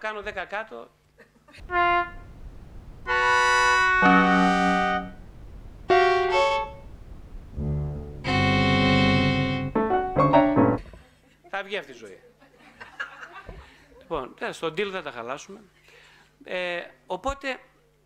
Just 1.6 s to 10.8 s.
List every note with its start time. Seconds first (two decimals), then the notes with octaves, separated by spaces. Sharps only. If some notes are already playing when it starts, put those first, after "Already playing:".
1.71 F4
3.08 F#4 B4 A5 B5 F6
4.02 F#3 C#4 G4 D#5 F#5
5.90 F#4 G4 F5
6.30 A4 C#5
7.57 D2
8.24 G1 C#3 C4 F#4
9.75 A3
9.90 F#4 F#5
10.16 D2 C#3 C5 C#6
10.33 D4 C#5 D5 E5 G5 A#5
10.56 G2 A#2 A3 B3 C#4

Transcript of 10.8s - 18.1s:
Θα βγει αυτή η ζωή. Λοιπόν, στον deal δεν τα χαλάσουμε. Ε, οπότε,